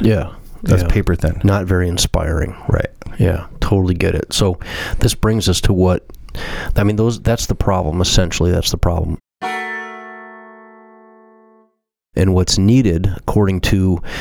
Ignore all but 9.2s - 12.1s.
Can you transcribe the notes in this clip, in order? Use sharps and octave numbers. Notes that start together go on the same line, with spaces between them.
A3 F#4 A#4